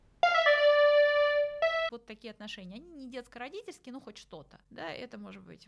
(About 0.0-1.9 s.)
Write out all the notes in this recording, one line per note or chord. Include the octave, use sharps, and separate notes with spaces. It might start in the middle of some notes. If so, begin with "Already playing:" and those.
F5
E5
D5
D5
E5